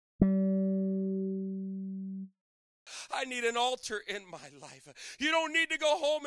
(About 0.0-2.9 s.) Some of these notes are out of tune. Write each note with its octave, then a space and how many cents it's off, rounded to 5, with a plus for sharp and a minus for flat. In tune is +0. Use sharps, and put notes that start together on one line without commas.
G3 -35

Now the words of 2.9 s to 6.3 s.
I need an altar in my life. You don't need to go home